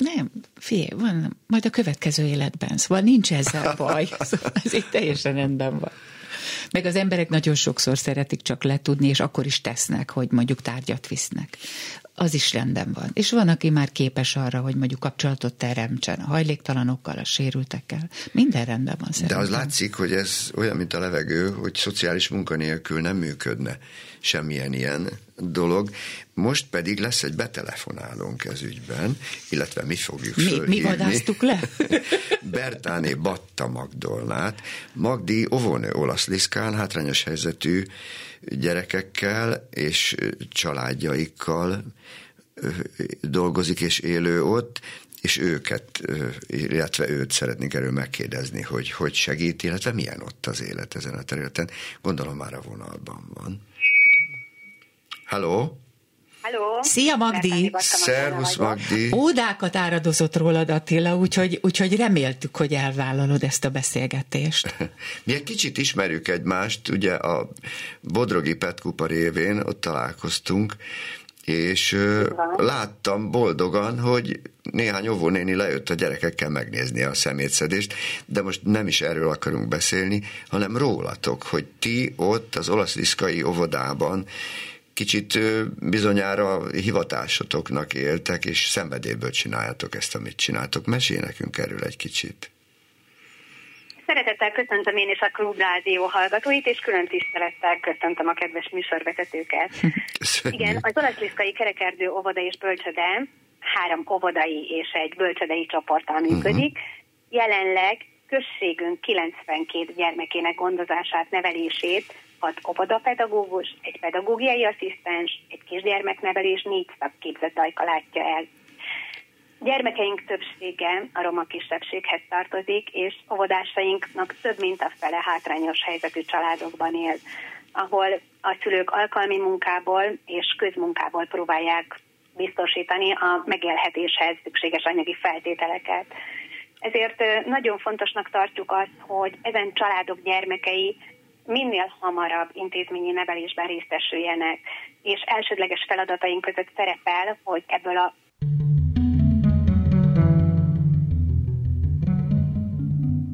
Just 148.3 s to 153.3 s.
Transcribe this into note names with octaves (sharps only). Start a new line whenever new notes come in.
D3
D3
E2
E2 B3
D3
A3
D3
G#3
E2
F#2 F#3
D3
F#3
D3
E3
F#2
F#2
D3
D3
F#2
E2
B2
B2
E2
F#2 D3
D3 E3
F#3
D3
G#3
F#2
F#2 G#3
D3
C#4
D3
B3
F#2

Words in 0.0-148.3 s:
Nem, figyelj, van majd a következő életben, szóval nincs ezzel baj, szóval ez így teljesen rendben van. Meg az emberek nagyon sokszor szeretik csak letudni, és akkor is tesznek, hogy mondjuk tárgyat visznek. Az is rendben van. És van, aki már képes arra, hogy mondjuk kapcsolatot teremtsen a hajléktalanokkal, a sérültekkel. Minden rendben van De szerintem. az látszik, hogy ez olyan, mint a levegő, hogy szociális munkanélkül nem működne semmilyen ilyen dolog. Most pedig lesz egy betelefonálónk ez ügyben, illetve mi fogjuk Mi- mi fölhívni. vadáztuk le? Bertáné Batta Magdolnát. Magdi óvónő olasz liszkán, hátrányos helyzetű gyerekekkel és családjaikkal dolgozik és élő ott, és őket, illetve őt szeretnénk erről megkérdezni, hogy hogy segít, illetve milyen ott az élet ezen a területen. Gondolom már a vonalban van. Halló? Halló! Szia, Magdi! Szervusz. Magdi! Ódákat áradozott rólad Attila, úgyhogy, úgyhogy reméltük, hogy elvállalod ezt a beszélgetést. Mi egy kicsit ismerjük egymást, ugye a Bodrogi Petkupa révén ott találkoztunk, és ö, láttam boldogan, hogy néhány óvónéni lejött a gyerekekkel megnézni a szemétszedést, de most nem is erről akarunk beszélni, hanem rólatok, hogy ti ott az olasz liszkai óvodában kicsit bizonyára hivatásotoknak éltek, és szenvedélyből csináljátok ezt, amit csináltok. Mesélj nekünk erről egy kicsit. Szeretettel köszöntöm én is a Klub Rádió hallgatóit, és külön tisztelettel köszöntöm a kedves műsorvezetőket. Köszönjük. Igen, az Olaszliszkai Kerekerdő óvoda és bölcsöde három óvodai és egy bölcsödei csoporttal működik. Jelenleg községünk 92 gyermekének gondozását, nevelését hat óvodapedagógus, egy pedagógiai asszisztens, egy kisgyermeknevelés, négy szakképzett ajka látja el. Gyermekeink többsége a roma kisebbséghez tartozik, és óvodásainknak több mint a fele hátrányos helyzetű családokban él, ahol a szülők alkalmi munkából és közmunkából próbálják biztosítani a megélhetéshez szükséges anyagi feltételeket. Ezért nagyon fontosnak tartjuk azt, hogy ezen családok gyermekei minél hamarabb intézményi nevelésben részesüljenek, és elsődleges feladataink között szerepel, hogy ebből a